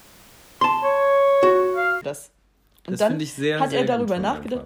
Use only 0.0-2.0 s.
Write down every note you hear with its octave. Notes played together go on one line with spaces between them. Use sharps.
A5 C6
C#5
F#4
F5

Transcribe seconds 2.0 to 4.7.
das. Und Das dann sehr, hat sehr er darüber nachgedacht.